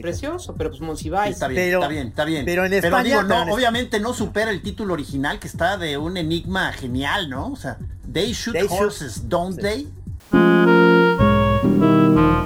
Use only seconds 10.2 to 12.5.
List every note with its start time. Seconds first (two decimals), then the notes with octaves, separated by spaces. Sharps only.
10.34 F3 G#3 A3 C#4
10.66 A#4
11.19 B1 G#2 G#3 C#5
11.63 E1 B2 G3
11.81 D#3 E4
12.16 E1 F3